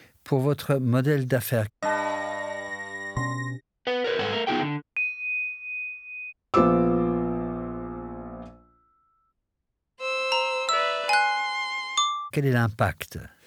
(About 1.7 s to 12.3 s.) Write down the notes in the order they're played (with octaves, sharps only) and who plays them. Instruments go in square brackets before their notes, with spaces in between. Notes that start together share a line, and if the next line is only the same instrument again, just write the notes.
[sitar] G2 [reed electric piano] D#5 A5 [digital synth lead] A#6
[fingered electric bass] B2 C#4 [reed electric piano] C6 [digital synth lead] A#6
[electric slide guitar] B4 F#5
A#4 B4 C#5
G#2 A4 B4 F#5
A3 A#4
B3 D#4 F4 G#4 G5
D3
[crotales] D#7
[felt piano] A#1 B3 F4 C5 D6 E6
[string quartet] C5 E6
[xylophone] A#5
[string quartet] B4 D5 E5 [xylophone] E6
[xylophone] G#5 F#6 [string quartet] C6
[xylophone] D6